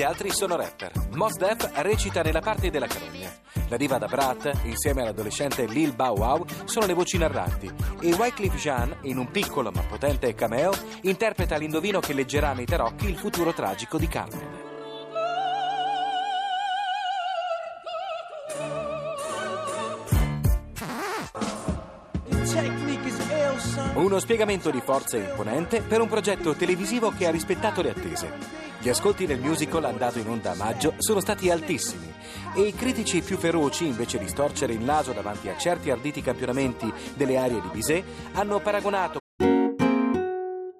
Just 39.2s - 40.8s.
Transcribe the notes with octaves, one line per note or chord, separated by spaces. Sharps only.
A#3 C#4 F#4
A#3 C4 G#4 C5 D5 E5
F#4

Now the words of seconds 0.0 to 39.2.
altri sono rapper. Mos Def recita nella parte della carogna. La diva da Brat, insieme all'adolescente Lil Bow Wow, sono le voci narranti. E Wycliffe Jean, in un piccolo ma potente cameo, interpreta l'indovino che leggerà nei tarocchi il futuro tragico di Carmen. Uno spiegamento di forza imponente per un progetto televisivo che ha rispettato le attese. Gli ascolti del musical andato in onda a maggio sono stati altissimi e i critici più feroci, invece di storcere il naso davanti a certi arditi campionamenti delle arie di Bizet, hanno paragonato